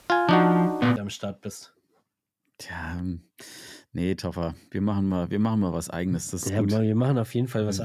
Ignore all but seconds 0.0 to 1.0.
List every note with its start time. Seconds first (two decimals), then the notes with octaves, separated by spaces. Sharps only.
0.10 F4 G#5
0.29 F3 D4 D#4 F#4
0.82 A#2 B3